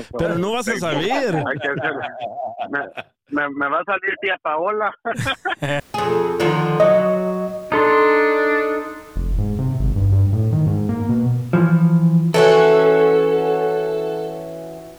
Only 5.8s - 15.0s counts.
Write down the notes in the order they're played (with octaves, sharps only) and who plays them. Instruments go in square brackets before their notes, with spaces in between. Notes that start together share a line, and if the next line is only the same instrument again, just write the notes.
[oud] F2 G#4
D3 D#3 F3
[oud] F#3 [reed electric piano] D#5
[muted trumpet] D4 [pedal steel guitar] D#4 A4 C6
[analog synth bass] F1
G#2
C3
G#1
G2
G2
A2
D#3
G#2
A#3
B2
[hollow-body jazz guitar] E3 F3
[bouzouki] E3 C#4 F#4 [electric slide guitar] A4